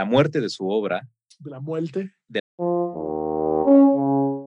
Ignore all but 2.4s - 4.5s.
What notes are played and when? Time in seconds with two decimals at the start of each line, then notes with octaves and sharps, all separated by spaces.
2.59 F3
2.95 D#2
3.65 C#4
3.94 C#3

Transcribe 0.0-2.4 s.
muerte de su obra, De la muerte. de